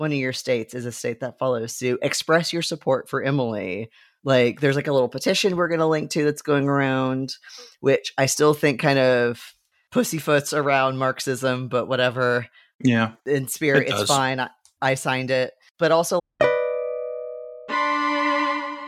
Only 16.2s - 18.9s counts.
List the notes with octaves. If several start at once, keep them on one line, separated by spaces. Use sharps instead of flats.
B4 D5 D#5
D4 B5 C6